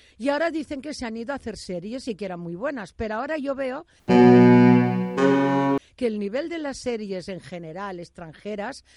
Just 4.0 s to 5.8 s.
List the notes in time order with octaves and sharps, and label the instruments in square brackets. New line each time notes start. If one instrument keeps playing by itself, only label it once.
[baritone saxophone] B2 [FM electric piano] F#3
[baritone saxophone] C#3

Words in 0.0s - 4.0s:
y ahora dicen que se han ido a hacer series y que eran muy buenas, pero ahora yo veo